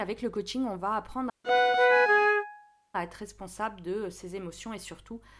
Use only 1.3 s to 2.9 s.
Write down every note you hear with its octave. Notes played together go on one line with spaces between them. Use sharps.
B4 F#5
B4
G#5
G#4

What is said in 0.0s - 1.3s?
avec le coaching, on va apprendre